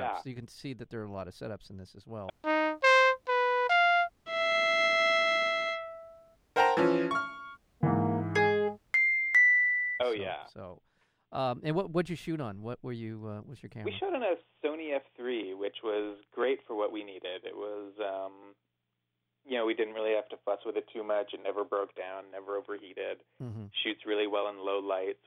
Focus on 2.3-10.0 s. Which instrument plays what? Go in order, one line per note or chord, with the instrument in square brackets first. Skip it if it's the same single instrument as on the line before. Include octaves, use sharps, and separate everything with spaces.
[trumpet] D#4
C5
B4
F5
[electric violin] E5 C7
[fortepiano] A#4 C5 F#5 G5 A5 A#5
E3 F3 C#4
C#6 F6
[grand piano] G#2 E3 [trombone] A#3
[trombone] G#3 [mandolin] G#4
[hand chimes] C7
B6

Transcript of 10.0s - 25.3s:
Oh, so, yeah. So, um, and what what'd you shoot on? What were you? Uh, what's your camera? We shot on a Sony F3, which was great for what we needed. It was um you know, we didn't really have to fuss with it too much. It never broke down, never overheated. hmm Shoots really well in low lights.